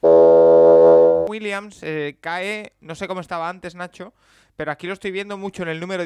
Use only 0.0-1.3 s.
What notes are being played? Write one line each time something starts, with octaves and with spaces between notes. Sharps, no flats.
E2